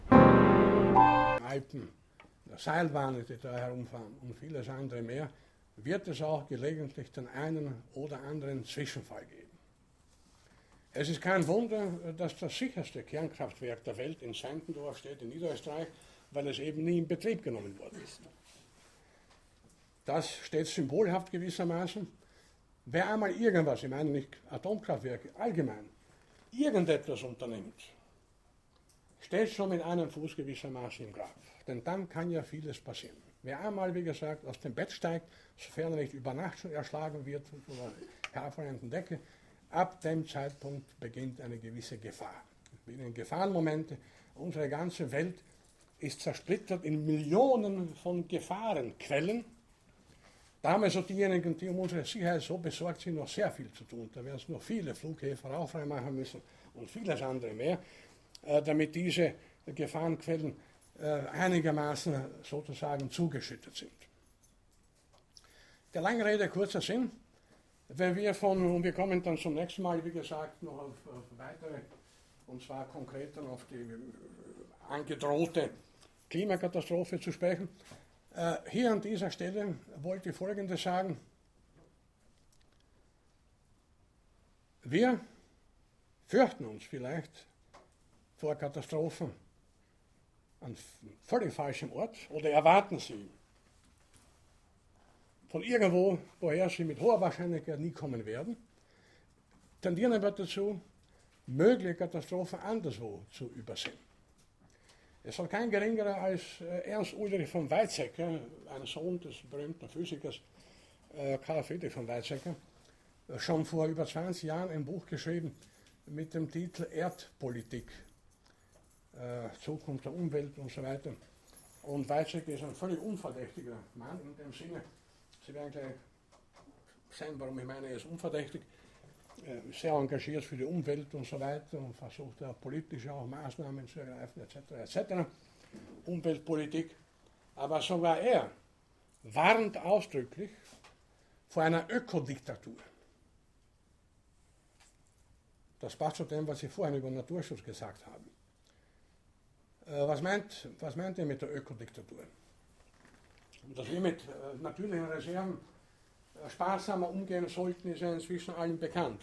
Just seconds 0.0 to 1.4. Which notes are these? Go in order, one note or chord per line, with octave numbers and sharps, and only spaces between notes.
D#2 B2 F3 G3 G#3 C4 B4 C#5
D4 C5 G5 A5 B5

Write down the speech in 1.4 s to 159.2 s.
Alpen Seilbahnen, die da herumfahren und vieles andere mehr, wird es auch gelegentlich den einen oder anderen Zwischenfall geben. Es ist kein Wunder, dass das sicherste Kernkraftwerk der Welt in Seintendorf steht, in Niederösterreich, weil es eben nie in Betrieb genommen worden ist. Das steht symbolhaft gewissermaßen. Wer einmal irgendwas, ich meine nicht Atomkraftwerke, allgemein, irgendetwas unternimmt, steht schon mit einem Fuß gewissermaßen im Grab. Denn dann kann ja vieles passieren. Wer einmal, wie gesagt, aus dem Bett steigt, sofern er nicht über Nacht schon erschlagen wird von einer Decke, ab dem Zeitpunkt beginnt eine gewisse Gefahr. In Gefahrenmomente, unsere ganze Welt ist zersplittert in Millionen von Gefahrenquellen. Da haben also diejenigen, die um unsere Sicherheit so besorgt sind, noch sehr viel zu tun. Da werden es noch viele Flughäfen auch müssen und vieles andere mehr. Äh, damit diese Gefahrenquellen äh, einigermaßen sozusagen zugeschüttet sind. Der lange Rede, kurzer Sinn. Wenn wir von, und wir kommen dann zum nächsten Mal, wie gesagt, noch auf, auf weitere, und zwar konkret dann auf die äh, angedrohte Klimakatastrophe zu sprechen. hier an dieser Stelle wollte ich Folgendes sagen. Wir fürchten uns vielleicht vor Katastrophen. An völlig falschem Ort. Oder erwarten sie von irgendwo, woher sie mit hoher Wahrscheinlichkeit nie kommen werden, tendieren aber dazu, mögliche Katastrophen anderswo zu übersehen. Es soll kein geringerer als äh, Ernst Ulrich von Weizsäcker, ein Sohn des berühmten Physikers äh, Karl Friedrich von Weizsäcker, äh, schon vor über 20 Jahren ein Buch geschrieben mit dem Titel Erdpolitik äh, Zukunft der Umwelt und so weiter. Und Weizsäcker ist ein völlig unverdächtiger Mann in dem Sinne. Sie werden gleich sehen, warum ich meine, er ist unverdächtig. äh, sehr engagiert für die Umwelt und so weiter und versucht auch politische auch Maßnahmen zu ergreifen, etc. etc. Umweltpolitik. Aber sogar er warnt ausdrücklich vor einer Ökodiktatur. Das passt zu dem, was Sie vorhin über Naturschutz gesagt haben. Äh, was, meint, was meint ihr mit der Ökodiktatur? Dass wir mit äh, natürlichen Reserven äh, sparsamer umgehen sollten, ist ja inzwischen allen bekannt.